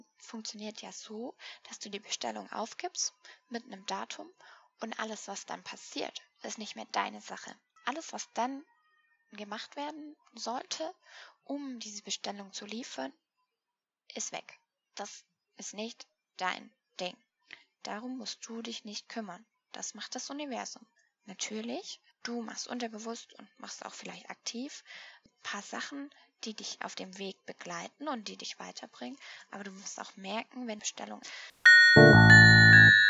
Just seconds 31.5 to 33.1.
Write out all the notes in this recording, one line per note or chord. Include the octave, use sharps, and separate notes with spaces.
F#6 A#6
A#2 D3 A3
A1 A5
A6
G#6